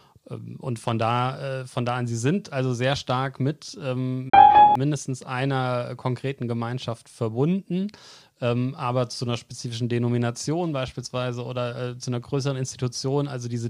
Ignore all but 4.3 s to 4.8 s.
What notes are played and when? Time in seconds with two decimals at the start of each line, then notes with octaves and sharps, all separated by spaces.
4.33 G5
4.38 G#5
4.55 G#5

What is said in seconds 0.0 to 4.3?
Ähm, und von da, äh, von da an, sie sind also sehr stark mit ähm,